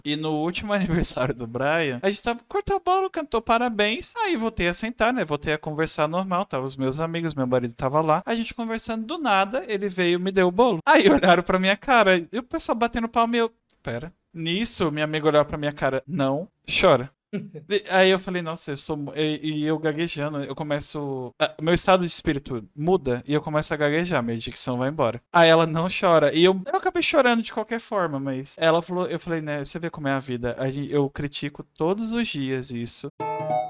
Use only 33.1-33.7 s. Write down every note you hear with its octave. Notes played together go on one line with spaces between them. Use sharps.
D#3 A4
D#3
F#5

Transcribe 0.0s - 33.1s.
E no último aniversário do Brian, a gente tava cortou o bolo, cantou parabéns. Aí voltei a sentar, né? Voltei a conversar normal. Tava os meus amigos, meu marido tava lá. A gente conversando do nada, ele veio me deu o bolo. Aí olharam pra minha cara e o pessoal batendo palma e eu. Pera. Nisso, minha amiga olhou pra minha cara. Não, chora. Aí eu falei, nossa, eu sou. E, e eu gaguejando, eu começo. ah, meu estado de espírito muda e eu começo a gaguejar, minha dicção vai embora. Aí ela não chora. E eu, eu acabei chorando de qualquer forma, mas ela falou, eu falei, né, você vê como é a vida. A gente, eu critico todos os dias isso.